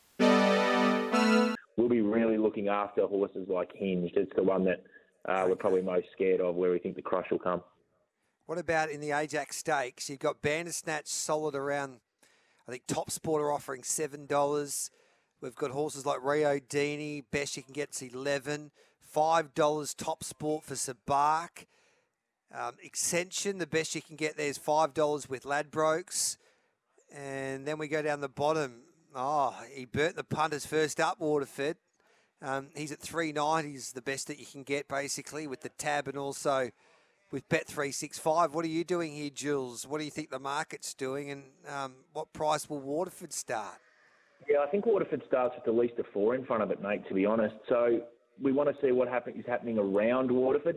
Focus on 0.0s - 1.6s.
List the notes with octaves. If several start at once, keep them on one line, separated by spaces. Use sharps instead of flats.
G3 B3 A4 D5 D#5
A3 B3 B4 E6 F6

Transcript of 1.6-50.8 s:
we'll be really looking after horses like Hinged. It's the one that uh, we're probably most scared of, where we think the crush will come. What about in the Ajax Stakes? You've got Bandersnatch solid around. I think Top Sport are offering seven dollars. We've got horses like Rio Dini. Best you can get is eleven. $5 top sport for Sabark. Um, Ascension, the best you can get there is $5 with Ladbrokes. And then we go down the bottom. Oh, he burnt the punters first up, Waterford. Um, he's at 390 He's the best that you can get, basically, with the tab and also with Bet365. What are you doing here, Jules? What do you think the market's doing and um, what price will Waterford start? Yeah, I think Waterford starts at least a four in front of it, mate, to be honest. So we want to see what happen, is happening around Waterford.